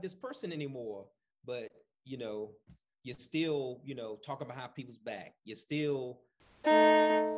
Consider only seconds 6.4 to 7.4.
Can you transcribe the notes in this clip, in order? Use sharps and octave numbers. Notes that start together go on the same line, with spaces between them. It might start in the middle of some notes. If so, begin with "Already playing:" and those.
A3 D#4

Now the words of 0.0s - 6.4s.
this person anymore. But you know, you're still, you know, talking behind people's back. You're still